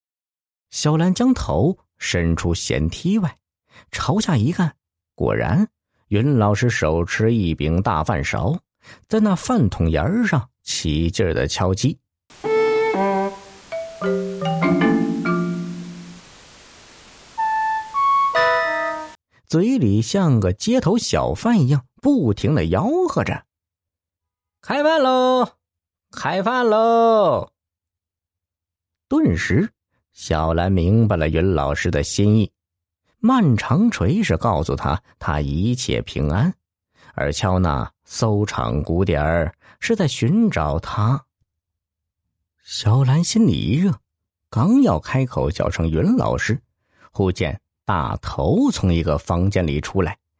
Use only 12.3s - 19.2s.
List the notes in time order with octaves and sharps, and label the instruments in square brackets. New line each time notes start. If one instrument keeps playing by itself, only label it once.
[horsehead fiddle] A4
G3
[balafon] E5
F#3 G4 C5
E3 G5
F3 F#3 C#4 D4 F4 E5
A3 A#3 C#4 E4 A4
F3 F4 D6
[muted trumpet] A5
C#6
[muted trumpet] B4 [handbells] E5 D#6 A6
[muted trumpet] D#4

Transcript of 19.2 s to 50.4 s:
嘴里像个街头小贩一样，不停的吆喝着：“开饭喽！”开饭喽！顿时，小兰明白了云老师的心意，漫长锤是告诉他他一切平安，而敲那搜场鼓点儿是在寻找他。小兰心里一热，刚要开口叫声云老师，忽见大头从一个房间里出来，